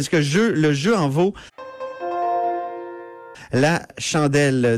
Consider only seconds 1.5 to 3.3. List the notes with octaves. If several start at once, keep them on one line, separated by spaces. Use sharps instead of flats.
C5
C5
F4 C5
C5
A#4
F4